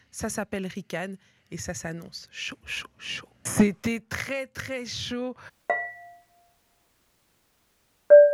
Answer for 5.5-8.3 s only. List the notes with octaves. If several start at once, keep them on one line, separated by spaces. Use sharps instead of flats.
F5
D5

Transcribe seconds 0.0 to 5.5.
Ça s'appelle Rican et ça s'annonce chaud, chaud, chaud. C'était très très chaud.